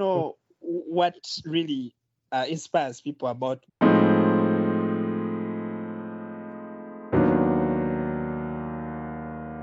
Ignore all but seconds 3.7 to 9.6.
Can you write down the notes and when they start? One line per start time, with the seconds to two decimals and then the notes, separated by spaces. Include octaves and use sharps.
3.81 A2 F3 G#3 C4 D#4
7.12 D#2 D#3 F#3 B3 D4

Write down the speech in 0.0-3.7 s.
know what really uh, inspires people about